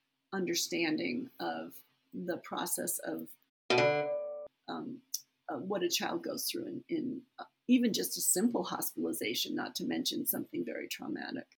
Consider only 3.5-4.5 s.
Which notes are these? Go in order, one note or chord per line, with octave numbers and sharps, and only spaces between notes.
B2
D3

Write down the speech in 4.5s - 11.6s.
um, uh, what a child goes through in, in uh, even just a simple hospitalization, not to mention something very traumatic.